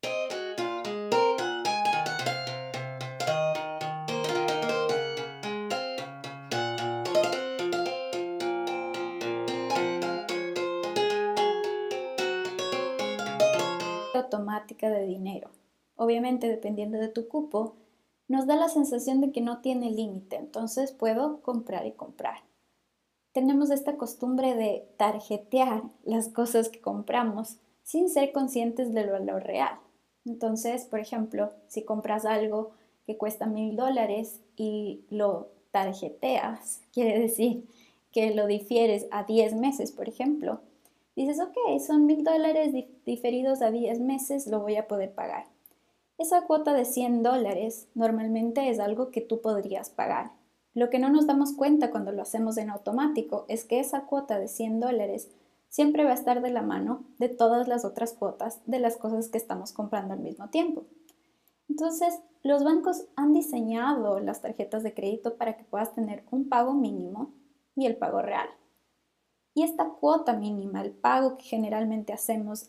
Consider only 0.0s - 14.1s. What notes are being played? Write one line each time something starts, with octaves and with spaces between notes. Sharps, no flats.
C4 D#5
G#3 F#4
A#2 F4
G#3
C4 A#4
A#2 F#5
G#3 G#5
G#5
D#3
F#5
C3
F5
C3
C3
C3
F5
D#3 D#5
D#3
D#3
A#3 C5
D#4
F4
D#3
D#4
A#3
C5
C#3 F#5
C#3
G#3
C4 F5
C#3
C#3
A#2 F#5
A#2
F3 C#5
D#5
F5
C4 F#5
F3
F5
C4
F3
A#2
C4
F3
A#2
C4
G#5
F3 F#5
G#3 F5
F3 C#5
F3 C5
G#3
G#4
G#3
F#3 G#4
F#3
C4
F#3 F#4
F#3
C#5
C4
G#3 C#5
F5
C#3
D#5
F3
C#5
G#3 C5